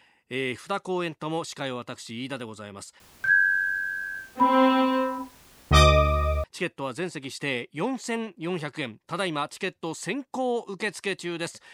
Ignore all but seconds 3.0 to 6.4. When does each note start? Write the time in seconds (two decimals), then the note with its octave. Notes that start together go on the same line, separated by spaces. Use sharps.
3.24 G6 G#6
4.40 C4 B5
5.71 D2 D#5 D6 D#6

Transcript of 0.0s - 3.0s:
えー、2公演とも司会は私飯田でございます。